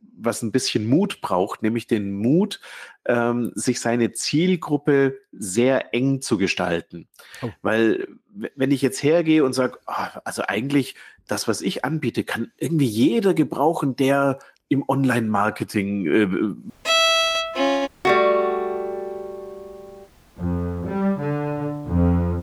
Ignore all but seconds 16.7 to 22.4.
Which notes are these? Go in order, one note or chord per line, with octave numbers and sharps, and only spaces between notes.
E5
C#4 F4
G3 A3 F#4
F2
G3
D3
F2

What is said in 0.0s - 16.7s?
was ein bisschen Mut braucht, nämlich den Mut, ähm, sich seine Zielgruppe sehr eng zu gestalten. Oh. Weil wenn ich jetzt hergehe und sage, oh, also eigentlich das, was ich anbiete, kann irgendwie jeder gebrauchen, der im Online-Marketing äh,